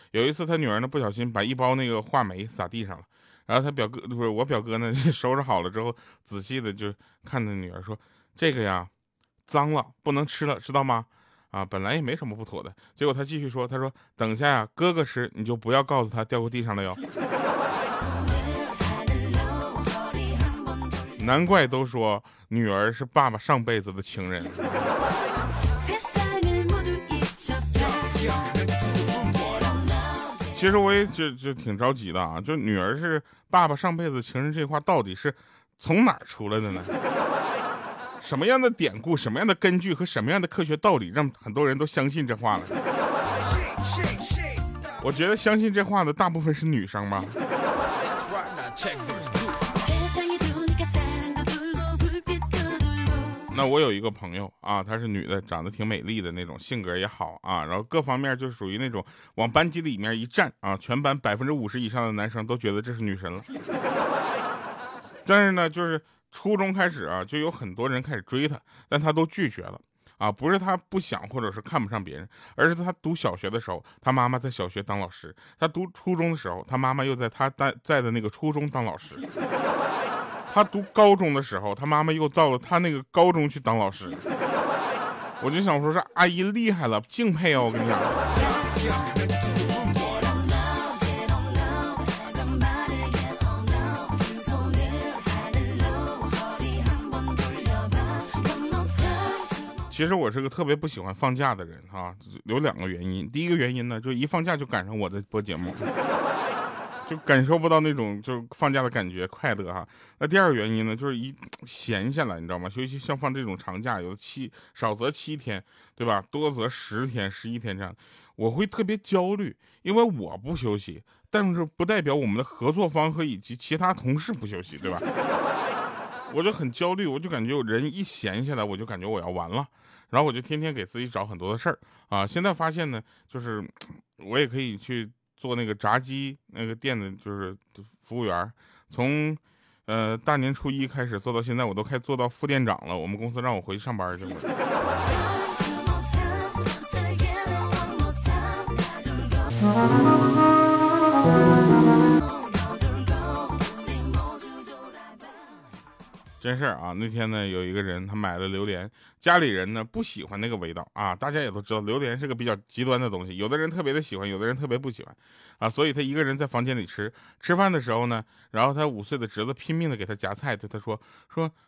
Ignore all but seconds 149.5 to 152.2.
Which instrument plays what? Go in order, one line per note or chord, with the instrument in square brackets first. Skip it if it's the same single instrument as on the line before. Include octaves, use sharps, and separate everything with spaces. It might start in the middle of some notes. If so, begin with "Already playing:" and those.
Already playing: [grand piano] A#2
[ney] G#3
A#3
[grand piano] B2
[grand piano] C#3 [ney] B3
[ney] D#4
F#4
D#4
D#4
E4
D#4
C#4
[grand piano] E3 [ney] B3
[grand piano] F#3
E3
[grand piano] D#3 [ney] A#3
[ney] A#3
B3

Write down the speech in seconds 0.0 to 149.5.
有一次，他女儿呢不小心把一包那个话梅撒地上了，然后他表哥不是我表哥呢，收拾好了之后，仔细的就看着女儿说：“这个呀，脏了，不能吃了，知道吗？”啊，本来也没什么不妥的，结果他继续说：“他说等下呀，哥哥吃，你就不要告诉他掉过地上了哟。”难怪都说女儿是爸爸上辈子的情人。其实我也就就挺着急的啊，就女儿是爸爸上辈子情人这话到底是从哪儿出来的呢？什么样的典故、什么样的根据和什么样的科学道理，让很多人都相信这话了？我觉得相信这话的大部分是女生吧。那我有一个朋友啊，她是女的，长得挺美丽的那种，性格也好啊，然后各方面就是属于那种往班级里面一站啊，全班百分之五十以上的男生都觉得这是女神了。但是呢，就是初中开始啊，就有很多人开始追她，但她都拒绝了啊，不是她不想或者是看不上别人，而是她读小学的时候，她妈妈在小学当老师；她读初中的时候，她妈妈又在她在在的那个初中当老师。他读高中的时候，他妈妈又到了他那个高中去当老师，我就想说，这阿姨厉害了，敬佩哦！我跟你讲。其实我是个特别不喜欢放假的人哈，有两个原因。第一个原因呢，就一放假就赶上我在播节目。就感受不到那种就是放假的感觉快乐哈。那第二个原因呢，就是一闲下来，你知道吗？尤其像放这种长假，有七少则七天，对吧？多则十天、十一天这样，我会特别焦虑，因为我不休息，但是不代表我们的合作方和以及其他同事不休息，对吧？我就很焦虑，我就感觉人一闲下来，我就感觉我要完了，然后我就天天给自己找很多的事儿啊。现在发现呢，就是我也可以去。做那个炸鸡那个店的，就是服务员，从，呃大年初一开始做到现在，我都快做到副店长了。我们公司让我回去上班去了。